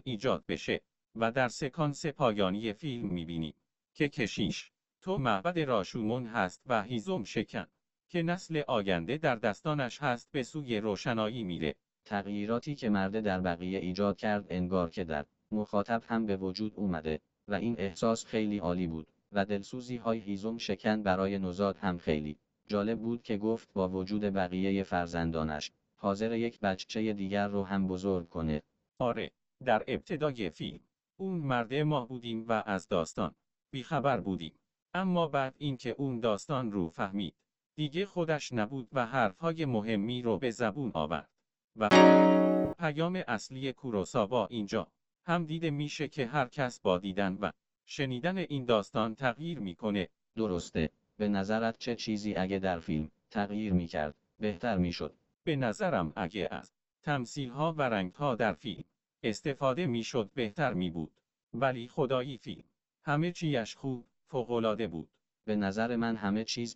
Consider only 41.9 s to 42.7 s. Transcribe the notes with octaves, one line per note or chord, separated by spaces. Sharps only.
F#3 C#4 D#4 G#4 D5 A#5